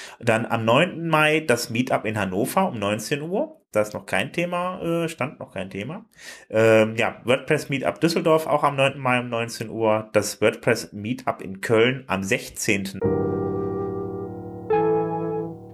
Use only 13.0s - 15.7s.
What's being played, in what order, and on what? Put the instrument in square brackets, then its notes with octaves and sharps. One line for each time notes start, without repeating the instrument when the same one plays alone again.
[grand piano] D1 G2 A#4 [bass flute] G4
[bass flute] E3 [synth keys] A4 G#5